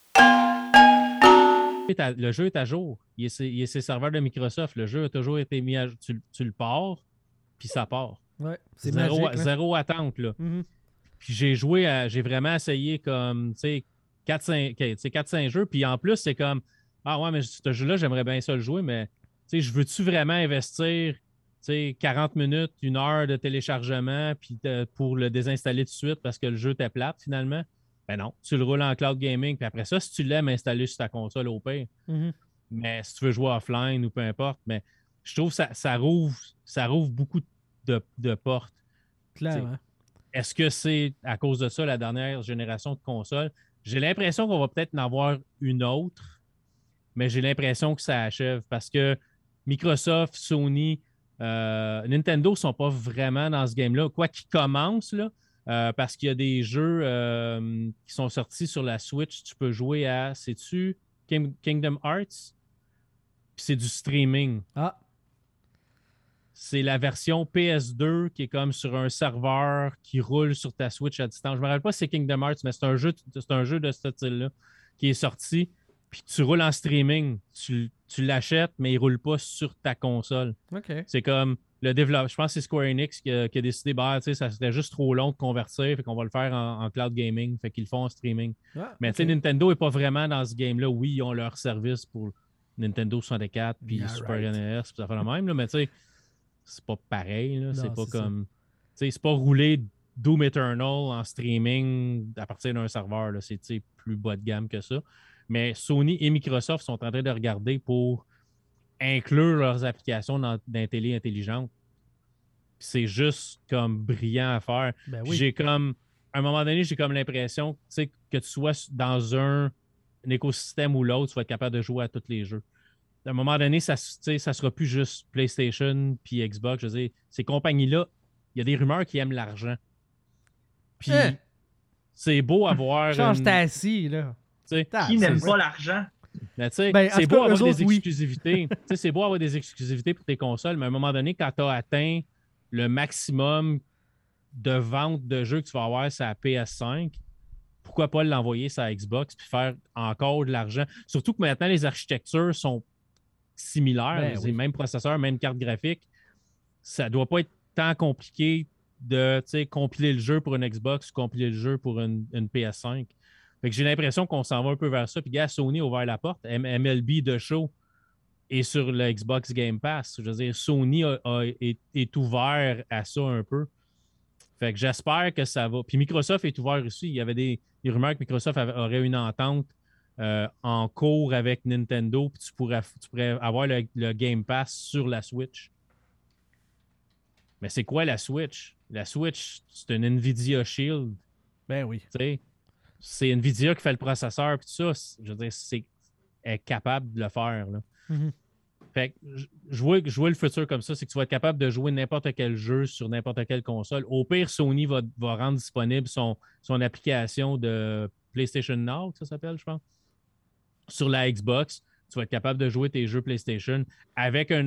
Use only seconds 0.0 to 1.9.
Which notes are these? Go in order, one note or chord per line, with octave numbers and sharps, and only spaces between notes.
A#3 B3 F4 G5
D#3 B3 G#5
A3 C4 D4 F#4 A#5